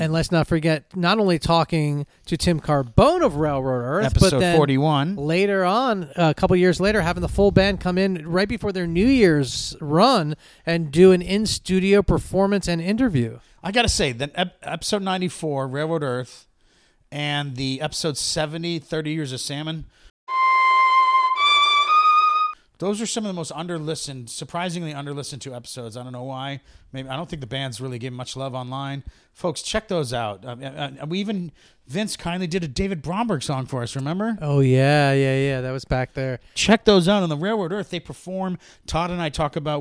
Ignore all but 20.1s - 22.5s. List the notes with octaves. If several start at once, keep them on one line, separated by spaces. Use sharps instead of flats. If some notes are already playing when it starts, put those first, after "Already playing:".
C6
D6
D#6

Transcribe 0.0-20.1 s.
And let's not forget, not only talking to Tim Carbone of Railroad Earth, but Episode then 41. later on, a couple years later, having the full band come in right before their New Year's run and do an in studio performance and interview. I gotta say that episode ninety four, Railroad Earth, and the episode 70, 30 Years of Salmon.